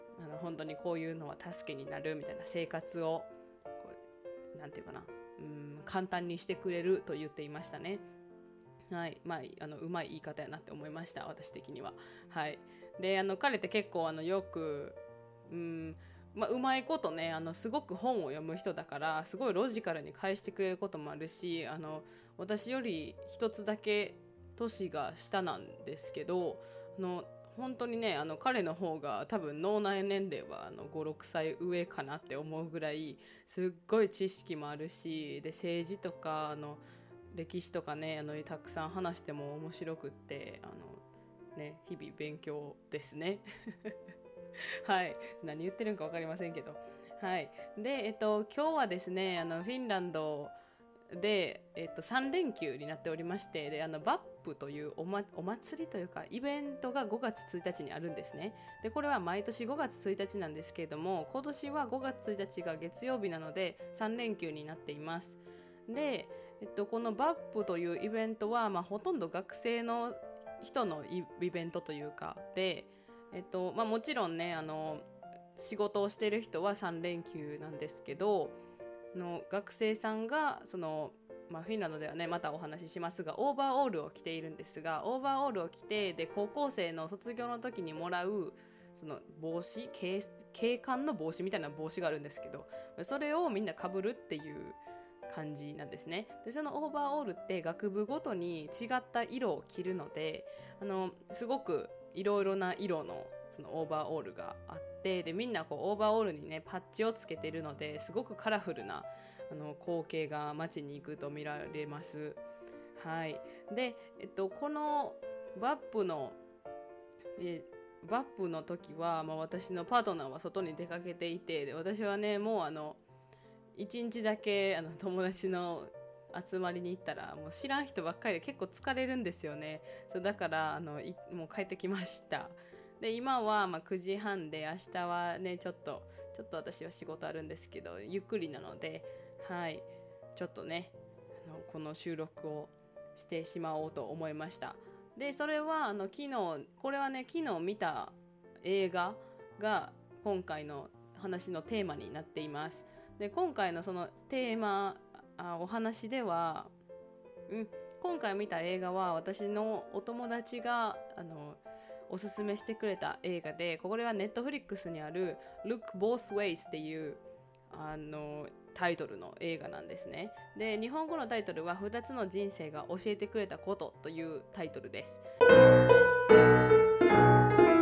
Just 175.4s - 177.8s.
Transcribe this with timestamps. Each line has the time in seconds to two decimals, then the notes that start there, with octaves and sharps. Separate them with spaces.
175.41 B4
175.49 B1 B2 C5
175.89 B4
176.29 B1 B2 A4
176.70 A4
177.01 F4
177.09 B1 B2 G#4
177.50 G#4
177.58 F4
177.67 E4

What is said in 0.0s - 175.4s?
あの本当にこういうのは助けになるみたいな生活を何て言うかなうん簡単にしてくれると言っていましたね。はい、まあ、あのうまい言い方やなって思いました私的には。はい、であの彼って結構あのよくうんまあ、うまいことねあのすごく本を読む人だからすごいロジカルに返してくれることもあるしあの私より一つだけ年が下なんですけどあの 本当にねあの彼の方が多分脳内年齢は56歳上かなって思うぐらいすっごい知識もあるしで政治とかあの 歴史とかねあのたくさん話しても面白くってあの、ね、日々勉強ですね。はい何言ってるんか分かりませんけど。はい、で、えっと、今日はですねあのフィンランド で、えっと、3連休になっておりましてであのバップというお,、ま、お祭りというかイベントが5月1日にあるんですね。でこれは毎年5月1日なんですけれども今年は5月1日が月曜日なので3連休になっています。で、えっと、このバップというイベントは、まあ、ほとんど学生の人のイベントというかで、えっとまあ、もちろんねあの 仕事をしてる人は3連休なんですけど の学生さんがその、まあ、フィンランドではねまたお話ししますがオーバーオールを着ているんですがオーバーオールを着てで高校生の卒業の時にもらうその帽子警警官の帽子みたいな帽子があるんですけどそれをみんなかぶるっていう感じなんですね。でそのオーバーオールって学部ごとに違った色を着るのであのすごくいろいろな色のそのオーバーオールがあってでみんなこうオーバーオールにねパッチをつけてるのですごくカラフルなあの光景が街に行くと見られます。はい。でえっとこのバップのえバップの時は、まあ、私のパートナーは外に出かけていてで私はねもうあの 1日だけあの友達の 集まりに行ったらもう知らん人ばっかりで結構疲れるんですよね。そうだからあのもう帰ってきました。で今はま9時半で明日はねちょっとちょっと私は仕事あるんですけどゆっくりなので はい。ちょっとねあのこの収録をしてしまおうと思いました。でそれはあの昨日これはね昨日見た映画が今回の話のテーマになっています。で今回のそのテーマあお話では、うん、今回見た映画は私のお友達があの おすすめしてくれた映画でこれはネットフリックスにある「Look Both Ways」っていう あのタイトルの映画なんですね。で日本語のタイトルは「2つの人生が教えてくれたこと」というタイトルです。